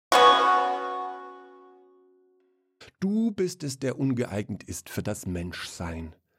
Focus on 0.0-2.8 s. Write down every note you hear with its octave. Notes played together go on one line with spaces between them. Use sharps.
B3 C#4 F#4